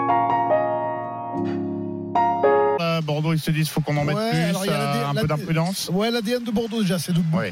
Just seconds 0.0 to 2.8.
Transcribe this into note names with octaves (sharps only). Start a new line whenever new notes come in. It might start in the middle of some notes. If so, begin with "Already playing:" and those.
Already playing: A#2 A#3 C#4 G#5 C#6
F5 A#5
F5 A#5
D#5 G#5
G#2 F3 C#4
F5 A#5
G#4 C#5